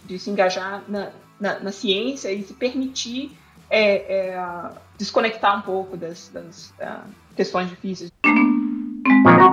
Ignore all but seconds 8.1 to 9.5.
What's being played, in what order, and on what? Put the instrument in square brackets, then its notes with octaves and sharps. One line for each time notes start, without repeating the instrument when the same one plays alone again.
[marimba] A3 A#3 D4
B3 D4
G#3 C4
[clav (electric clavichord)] A#2 D#3 F3
F#4 A#5